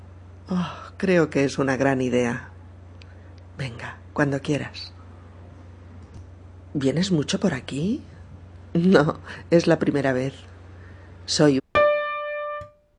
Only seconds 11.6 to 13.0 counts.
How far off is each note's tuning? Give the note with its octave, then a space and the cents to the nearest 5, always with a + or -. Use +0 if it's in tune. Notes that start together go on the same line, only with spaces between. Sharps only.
D5 +10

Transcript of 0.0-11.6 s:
Oh, creo que es una gran idea. Venga, cuando quieras. ¿Vienes mucho por aquí? No, es la primera vez. Soy